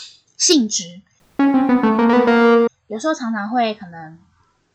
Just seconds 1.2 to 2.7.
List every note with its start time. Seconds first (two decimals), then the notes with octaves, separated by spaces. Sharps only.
1.39 C#4
1.54 C4
1.69 B3
1.83 A3
1.99 A#3
2.09 A#3
2.13 B3
2.27 A#3